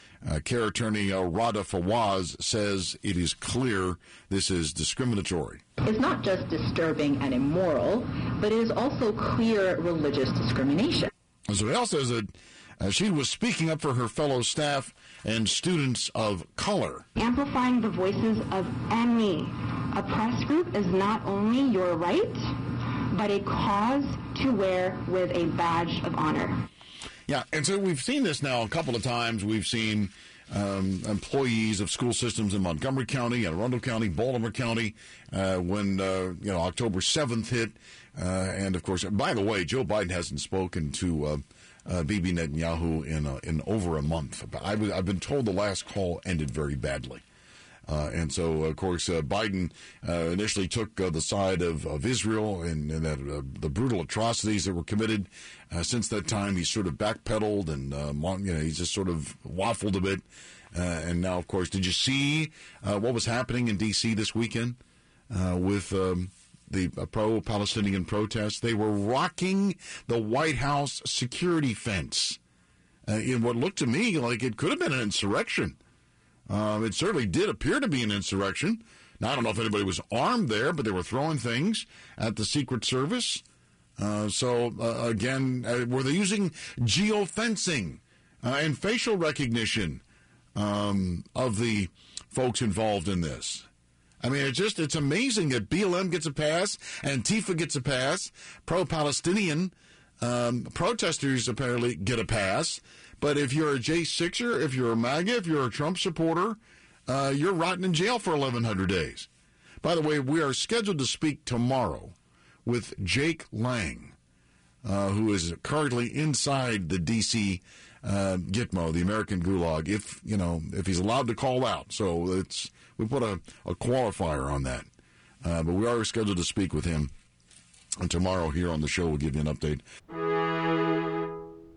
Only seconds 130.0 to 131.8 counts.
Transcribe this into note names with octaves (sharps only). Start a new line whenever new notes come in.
E3 G#4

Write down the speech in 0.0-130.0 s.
Uh, CAIR attorney uh, Rawda Fawaz says it is clear this is discriminatory. It's not just disturbing and immoral, but it is also clear religious discrimination. So he also says that uh, she was speaking up for her fellow staff and students of color. Amplifying the voices of any oppressed group is not only your right, but a cause to wear with a badge of honor. Yeah, and so we've seen this now a couple of times. We've seen um, employees of school systems in Montgomery County, and Arundel County, Baltimore County, uh, when uh, you know October seventh hit, uh, and of course, by the way, Joe Biden hasn't spoken to uh, Bibi Netanyahu in a, in over a month. I was, I've been told the last call ended very badly. Uh, and so, of course, uh, Biden uh, initially took uh, the side of, of Israel and, and that, uh, the brutal atrocities that were committed. Uh, since that time, he's sort of backpedaled and you know he's just sort of waffled a bit. and now, of course, did you see what was happening in D.C. this weekend with? Um, the pro-Palestinian protests. They were rocking the White House security fence uh, in what looked to me like it could have been an insurrection. Um, it certainly did appear to be an insurrection. Now, I don't know if anybody was armed there, but they were throwing things at the Secret Service. Uh, so, uh, again, uh, were they using geofencing uh, and facial recognition um, of the folks involved in this? I mean, it's just, it's amazing that BLM gets a pass, Antifa gets a pass, pro-Palestinian um, protesters apparently get a pass. But if you're a J6er, if you're a MAGA, if you're a Trump supporter, uh, you're rotting in jail for 1,100 days. By the way, we are scheduled to speak tomorrow with Jake Lang, uh, who is currently inside the D.C. Uh, Gitmo, the American Gulag, if you know if he's allowed to call out. So it's we put a, a qualifier on that. Uh, but we are scheduled to speak with him. And tomorrow here on the show, we'll give you an update